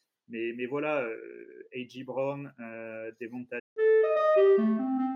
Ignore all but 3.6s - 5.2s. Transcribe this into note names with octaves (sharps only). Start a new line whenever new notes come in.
A4
D#5
D#5
G4
A3
C4
C4